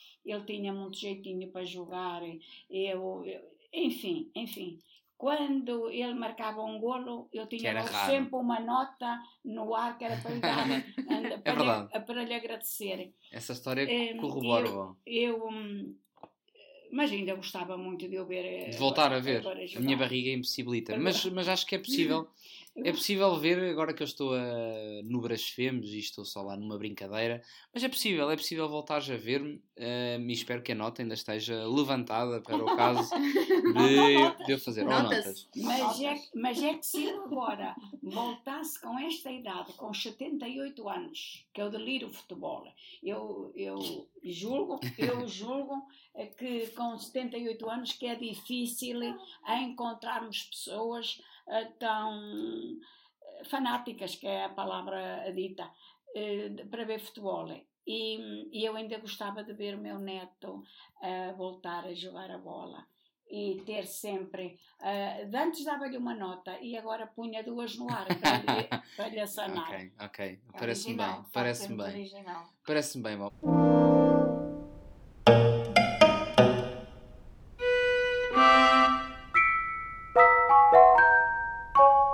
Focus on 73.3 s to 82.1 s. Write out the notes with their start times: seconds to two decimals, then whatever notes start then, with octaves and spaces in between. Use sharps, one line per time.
73.45 E3 A#3 C4 D4
75.27 A#2
75.76 F5
76.01 D#4
76.38 B2
77.61 B4
78.34 C4 E5 D6
79.34 E6 B6 C#7 D7
80.16 B4 F5 A#5 D#6 E6 B6
80.49 G#5 C#6
80.72 B4 E5 F#5 C6
80.95 A#5 G6
81.75 C#5 G#5 C#6